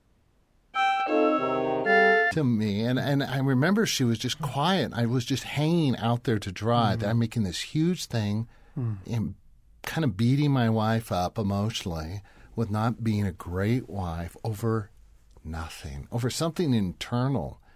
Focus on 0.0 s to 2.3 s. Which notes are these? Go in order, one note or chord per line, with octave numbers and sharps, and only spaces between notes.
G5 E6
C4 D#4 F4 A4 C#5
E2 C3 D#3
G3 G#4 A4 F5 A6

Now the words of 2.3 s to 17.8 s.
to me. And and I remember she was just quiet. I was just hanging out there to dry. Mm. That I'm making this huge thing and kind of beating my wife up emotionally with not being a great wife over nothing, over something internal.